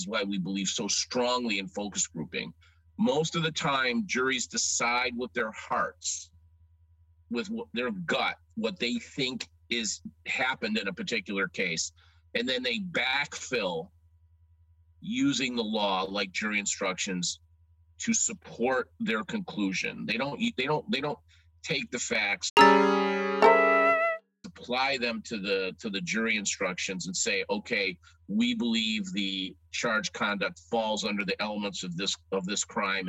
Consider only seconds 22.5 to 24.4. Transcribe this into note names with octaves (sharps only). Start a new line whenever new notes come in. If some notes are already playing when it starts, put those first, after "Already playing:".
G3 C#4 G#4 A#5 E6 A6
A4 A#4 C5 E5